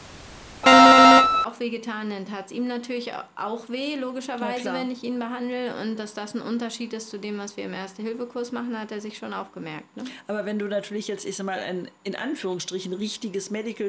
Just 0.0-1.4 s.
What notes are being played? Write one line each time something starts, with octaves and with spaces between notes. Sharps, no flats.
C4 F5 A#5 E6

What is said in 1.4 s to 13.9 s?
auch wehgetan, dann tat es ihm natürlich auch weh, logischerweise, wenn ich ihn behandle. Und dass das ein Unterschied ist zu dem, was wir im Erste-Hilfe-Kurs machen, hat er sich schon auch gemerkt. Ne? Aber wenn du natürlich jetzt, ich sag mal, ein in Anführungsstrichen richtiges Medical